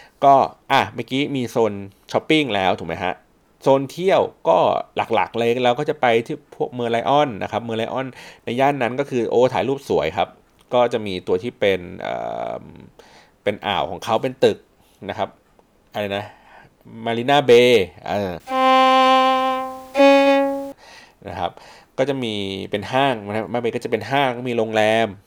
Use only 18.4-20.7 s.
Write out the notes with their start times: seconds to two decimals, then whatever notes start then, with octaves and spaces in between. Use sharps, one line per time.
18.52 C4
19.97 C#4